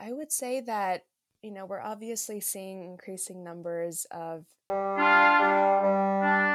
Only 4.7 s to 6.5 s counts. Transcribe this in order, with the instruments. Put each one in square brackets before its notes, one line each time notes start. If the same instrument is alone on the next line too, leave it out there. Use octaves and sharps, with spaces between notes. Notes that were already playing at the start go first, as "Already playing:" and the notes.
Already playing: [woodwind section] G3
D4 F4
G3
G3
D4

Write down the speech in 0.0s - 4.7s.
I would say that, you know, we're obviously seeing increasing numbers of